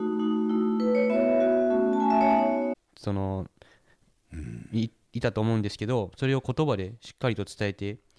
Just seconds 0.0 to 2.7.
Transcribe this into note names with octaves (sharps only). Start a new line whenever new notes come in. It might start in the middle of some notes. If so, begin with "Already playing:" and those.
Already playing: A3 D#4 F#4
A3 D#4 F#4
A3 E4
A3 E4 B4
C#5
B3 F#4 E5
B3 F#4
A3 C#4 F#4
A5
A3 C#4 F#4 G#5
E5
C#5
B3 D#4 F#4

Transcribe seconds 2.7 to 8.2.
その、いいたと思うんですけどそれを言葉でしっかりと伝えて